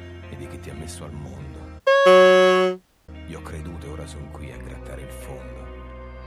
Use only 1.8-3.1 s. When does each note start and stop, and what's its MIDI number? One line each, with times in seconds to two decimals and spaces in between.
1.87 2.71 73
2.06 2.70 54